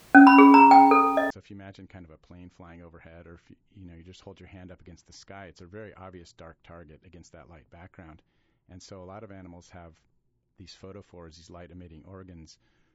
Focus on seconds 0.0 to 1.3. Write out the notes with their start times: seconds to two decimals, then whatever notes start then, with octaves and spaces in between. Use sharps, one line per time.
0.15 C#4
0.27 B5
0.38 G#4
0.54 A#5
0.71 G5
0.91 A4
1.17 D#5